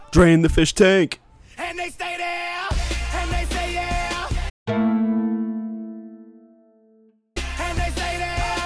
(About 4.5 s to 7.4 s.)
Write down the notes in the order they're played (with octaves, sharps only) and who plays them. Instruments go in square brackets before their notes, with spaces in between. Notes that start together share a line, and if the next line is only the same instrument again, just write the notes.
[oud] A3 A#3 E4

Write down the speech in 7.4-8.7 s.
and they say there.